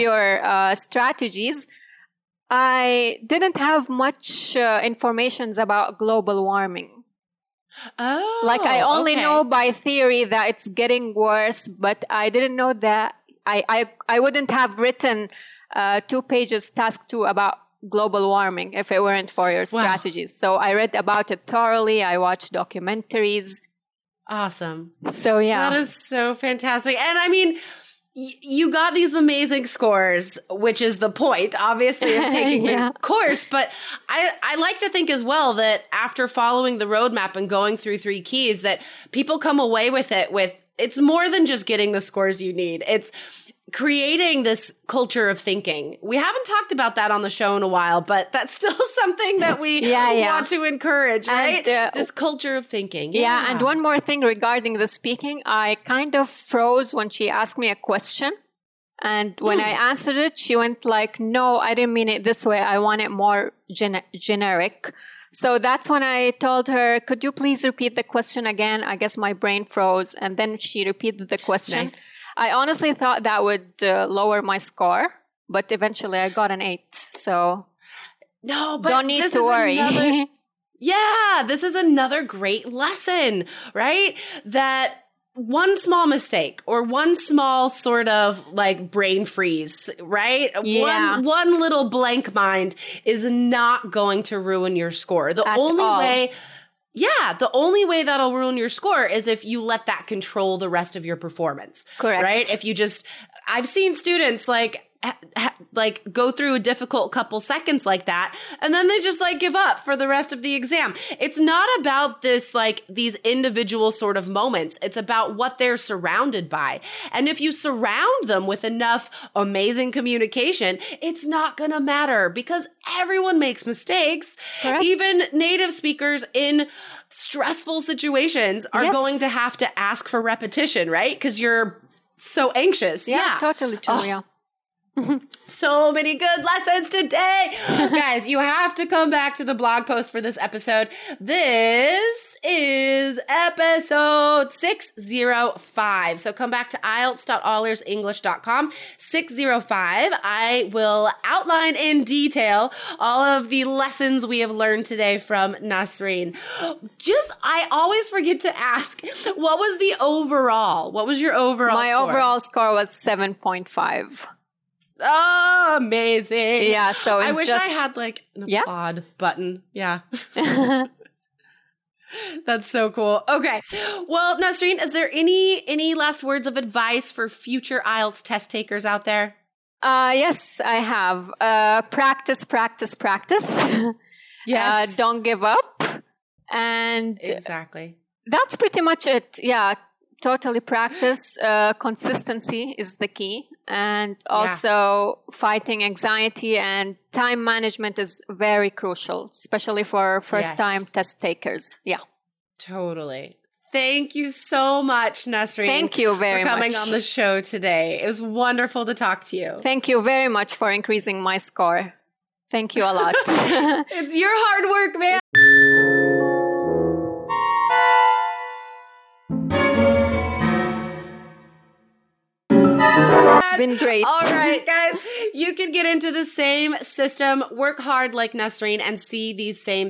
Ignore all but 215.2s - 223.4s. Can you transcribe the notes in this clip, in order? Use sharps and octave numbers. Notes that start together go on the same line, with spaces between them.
C#3 A6
D#3 F3 A4
C#4
E2
A#5 C6 C#6
B4 F5 A5
E3 A3 C4
F#2 G#3 C#4 D4 F4 G4 C#5
A3 A#3 C#5
E1
B3 E4 C5
D#3 F3 A3
C#3 F#3 G3
E6
D#5 A5 B5
D#3 C5
D#4 E4 F#4 G4 A4 B4
A#3 B3 D4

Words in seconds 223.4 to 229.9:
It's been great. All right, guys. You can get into the same system, work hard like Nasreen, and see these same